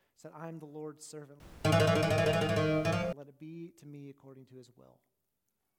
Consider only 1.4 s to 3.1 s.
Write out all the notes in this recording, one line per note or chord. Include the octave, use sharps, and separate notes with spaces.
D#3
E3
D#3
E3
D#3
E3
D#3
E3
D#3
E3
D#3
E3
D#3
E3
F3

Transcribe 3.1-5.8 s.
Let it be to me according to his will.